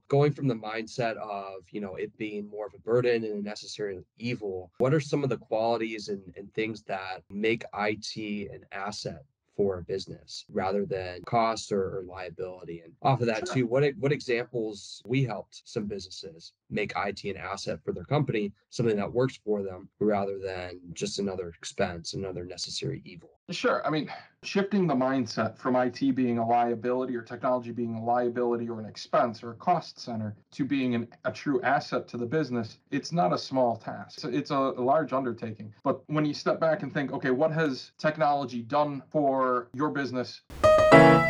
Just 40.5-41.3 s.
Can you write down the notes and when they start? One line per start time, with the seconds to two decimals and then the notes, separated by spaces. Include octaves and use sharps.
40.64 D#5
40.78 D#5
40.92 C#3 E3 A#3 C#4 E5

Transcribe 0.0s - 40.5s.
Going from the mindset of, you know, it being more of a burden and a necessary evil, what are some of the qualities and, and things that make IT an asset for a business rather than cost or, or liability. And off of that sure. too, what what examples we helped some businesses make IT an asset for their company, something that works for them rather than just another expense, another necessary evil. Sure. I mean, shifting the mindset from IT being a liability or technology being a liability or an expense or a cost center to being an, a true asset to the business, it's not a small task. It's, a, a, large undertaking. But when you step back and think, okay, what has technology done for your business